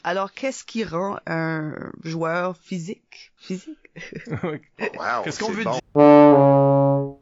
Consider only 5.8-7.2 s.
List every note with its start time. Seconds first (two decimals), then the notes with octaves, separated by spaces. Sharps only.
5.97 D3
6.33 C#3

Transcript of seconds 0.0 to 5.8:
Alors, qu'est-ce qui rend un joueur physique? Physique? Wow, Qu'est-ce qu'on veut bon.